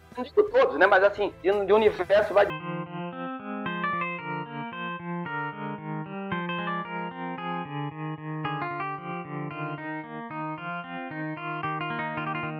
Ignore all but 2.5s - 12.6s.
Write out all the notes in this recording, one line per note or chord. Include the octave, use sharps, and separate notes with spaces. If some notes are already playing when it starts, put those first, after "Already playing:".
Already playing: D#3 C5
F3
F3
C4
G#3
F3 C5
D5
F3
C5
D3 A#4
A#3
F3 C5
F3
D3 A#4
G#3
D#3
G3
F3 C5
C5
G#3
D5
F3 A#4
C4
F3 G#4
D3
D#3
D#3
D3 G#4
F4
D3
G4
F3
D3
D#3 F4
D#3 D#4
A#3
D#3 D#4
F3 F4
C4
D#3 D#4
D#3 F4
D#3 G4
F4
A#3
D#4
D#3 F4
G4
F4
D#3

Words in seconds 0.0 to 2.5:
Não digo todos, né? Mas assim, de, universo vai